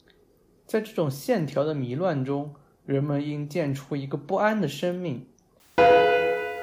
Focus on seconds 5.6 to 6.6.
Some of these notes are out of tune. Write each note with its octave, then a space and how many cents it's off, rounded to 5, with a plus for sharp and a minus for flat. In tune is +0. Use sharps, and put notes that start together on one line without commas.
G#4 +30 B4 +0 F5 +0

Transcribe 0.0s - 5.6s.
在这种线条的迷乱中，人们应见出一个不安的生命。